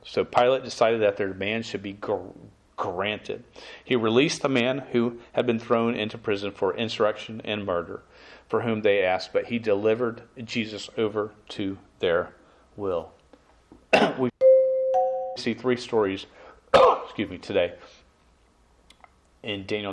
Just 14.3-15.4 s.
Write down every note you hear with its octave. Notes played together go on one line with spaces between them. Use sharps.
C5
F#5